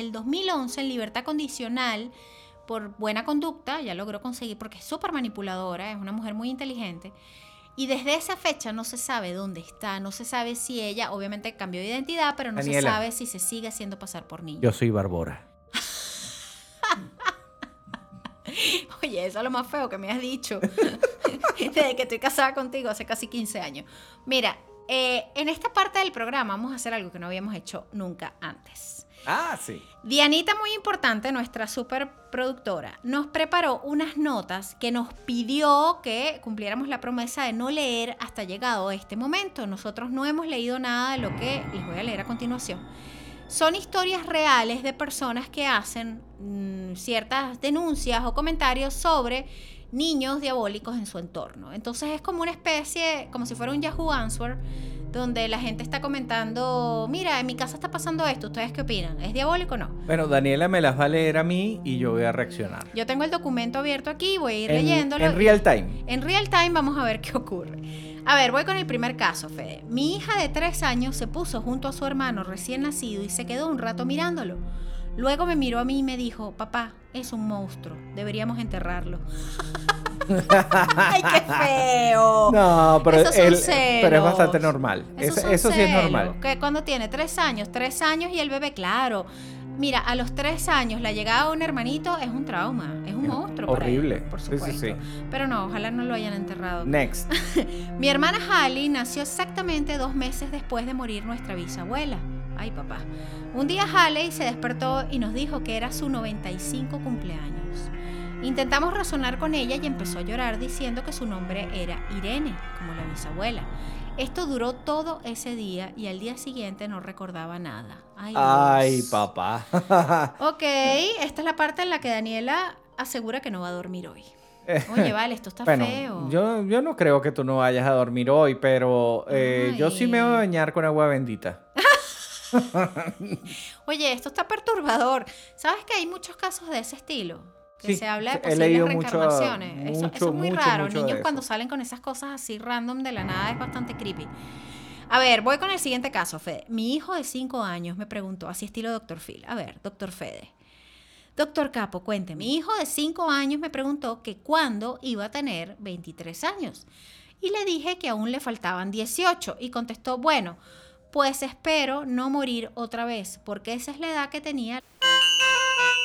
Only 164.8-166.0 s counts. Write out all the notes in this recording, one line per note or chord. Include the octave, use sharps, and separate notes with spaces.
C5 F#7
F7
C5 E7
B4
C5
B4